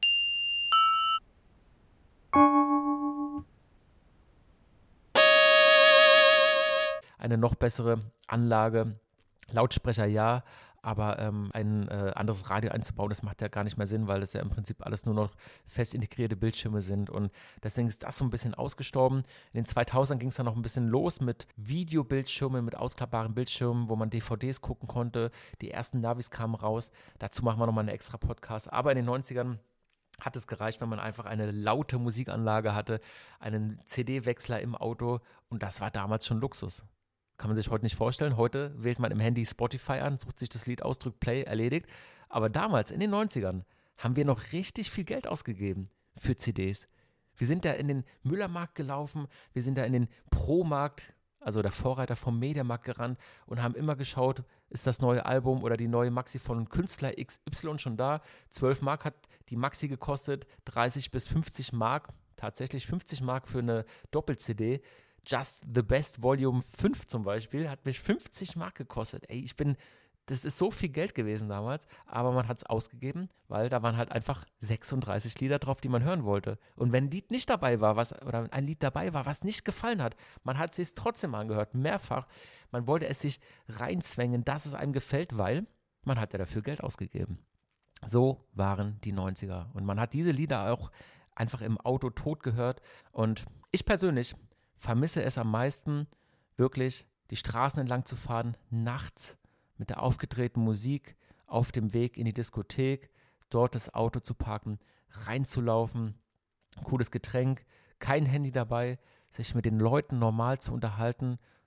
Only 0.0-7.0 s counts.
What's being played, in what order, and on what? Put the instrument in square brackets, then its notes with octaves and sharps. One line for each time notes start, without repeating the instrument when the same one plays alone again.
[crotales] F7
E6
[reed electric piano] D4 G#5 C#6
[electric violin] C#5 D#5